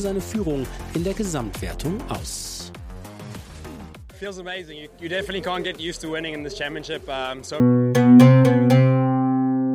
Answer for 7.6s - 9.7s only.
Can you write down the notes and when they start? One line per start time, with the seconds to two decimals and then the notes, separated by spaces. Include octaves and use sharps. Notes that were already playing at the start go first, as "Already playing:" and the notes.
Already playing: B2 B3
7.95 B2 B3
8.20 C3 C4
8.45 B2 B3
8.70 C3 C4